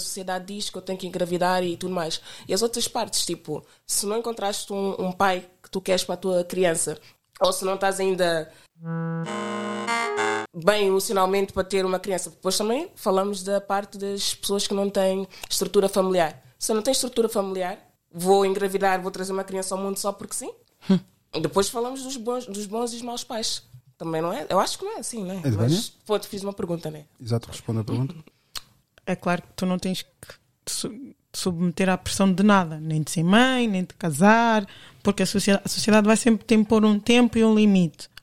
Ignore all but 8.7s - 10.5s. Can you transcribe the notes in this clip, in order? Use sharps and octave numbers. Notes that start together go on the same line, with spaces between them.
E3
A#2 G#3
A#3
G#4
A2